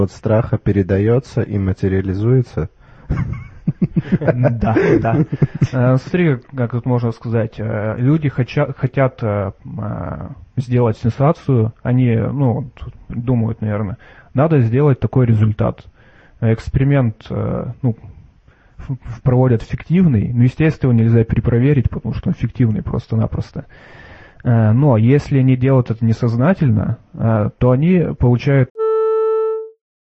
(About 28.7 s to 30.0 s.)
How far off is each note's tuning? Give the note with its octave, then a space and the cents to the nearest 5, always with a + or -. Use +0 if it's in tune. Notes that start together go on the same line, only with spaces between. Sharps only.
A4 +5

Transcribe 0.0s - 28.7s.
вот страха передается и материализуется. Да, да. Э, Смотри, как тут можно сказать, э, люди хотят э, сделать сенсацию, они, ну, думают, наверное, надо сделать такой результат. Эксперимент, ну, проводят фиктивный, но, естественно, нельзя перепроверить, потому что он фиктивный просто-напросто. Но если они делают это несознательно, то они получают